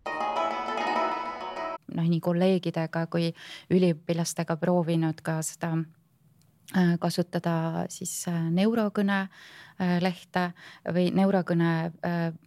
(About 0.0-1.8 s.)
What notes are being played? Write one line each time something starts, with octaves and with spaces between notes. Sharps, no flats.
D#3 D#5
F#3 G#4
B3 E4
B3
B3 A4
D#4 G#4
F#4
B3 E4
B3
B3
F#3
D#4 E4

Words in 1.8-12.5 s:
noh, nii kolleegidega kui üliõpilastega proovinud ka seda äh, kasutada siis äh, neurokõne lehte või neurokõne